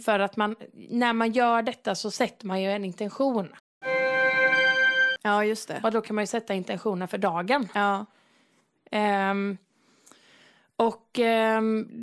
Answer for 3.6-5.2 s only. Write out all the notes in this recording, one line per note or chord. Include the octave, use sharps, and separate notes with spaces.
C5 G5
G6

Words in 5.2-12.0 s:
Ja just det. Och då kan man ju sätta intentionen för dagen. Ja. Ehm, och ehm,